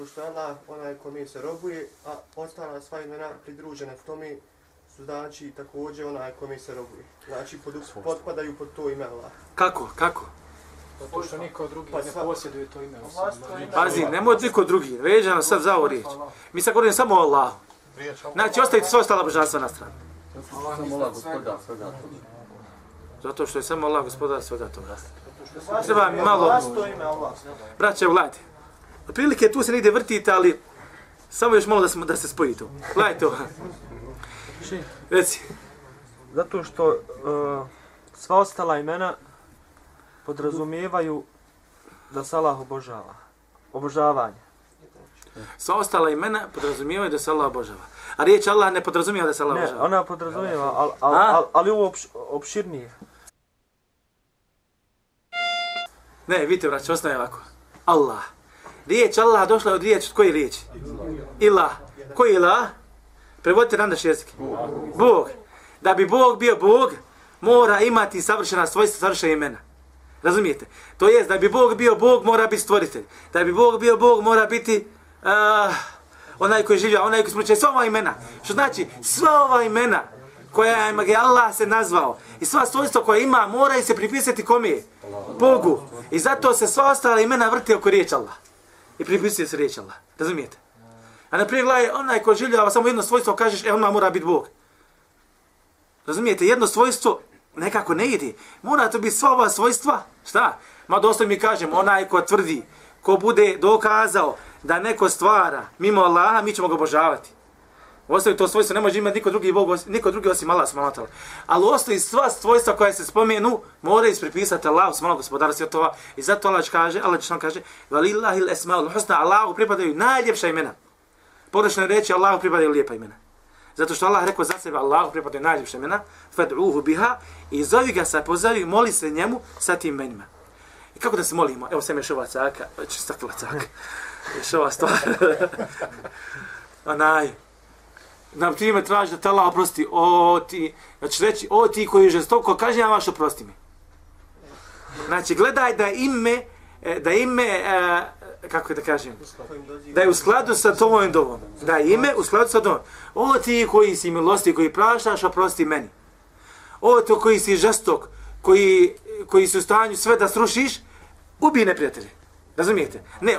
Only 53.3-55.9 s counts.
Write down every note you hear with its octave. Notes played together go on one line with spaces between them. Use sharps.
F5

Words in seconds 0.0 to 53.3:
što Allah onaj kome se robuje, a ostala sva imena pridružena v tome su znači također onaj kome se robuje. Znači pod, potpadaju pod to ime Allah. Kako? Kako? Zato što niko drugi Pa ne sva- posjeduje to ime osim. Pazi, nemoj niko drugi. Veđa nam sad za ovo riječ. Mi sad govorimo samo o Allahu. Znači, ostavite sve ostala božanstva na stranu. Samo Allah gospodar svega toga. Zato što je samo Allah gospodar svega toga. Treba mi malo... To. Braće, gledajte. Prilike tu se negdje vrtite, ali samo još malo da, smo, da se spoji to. Gledajte ovo. Reci. Zato što uh, sva ostala imena podrazumijevaju da se Allah obožava. Obožavanje. Sva ostala imena podrazumijevaju da se Allah obožava. A riječ Allah ne podrazumijeva da se Allah Ne, obožava. ona podrazumijeva, al, al, A? al, ali ovo opš, opširnije.